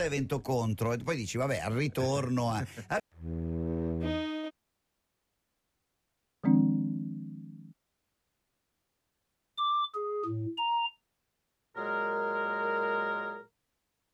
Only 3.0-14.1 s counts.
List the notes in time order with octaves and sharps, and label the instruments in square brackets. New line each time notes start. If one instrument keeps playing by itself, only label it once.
[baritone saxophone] E2
[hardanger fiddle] D#4 D#5
[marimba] D#3 F3 G#3 C4 D4
[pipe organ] D6
G#4
A2
A#5
[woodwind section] A#2 F#3 G#3 G#4 A#4